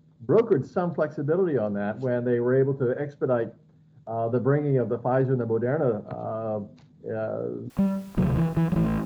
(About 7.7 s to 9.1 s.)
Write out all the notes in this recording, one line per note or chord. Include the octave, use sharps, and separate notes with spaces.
G3
E1 D2 C3 F#3
E3
E3
F#3
A1 A2 E3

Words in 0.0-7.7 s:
brokered some flexibility on that when they were able to expedite uh, the bringing of the Pfizer and the Moderna uh, uh,